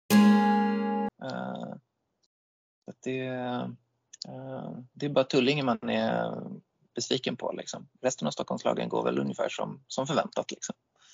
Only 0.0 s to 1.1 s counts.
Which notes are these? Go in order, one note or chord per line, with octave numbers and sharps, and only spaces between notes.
G#3 A#3 C#4